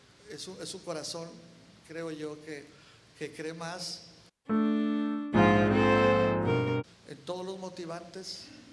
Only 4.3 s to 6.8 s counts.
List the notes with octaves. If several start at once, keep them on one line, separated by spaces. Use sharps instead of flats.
A3 D4
A#1 G#2 F3 F4 G#4
C4 A4 C5
G2 B2 A#4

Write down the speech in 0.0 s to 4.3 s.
es, un, es, un, corazón, creo yo, que, que cree más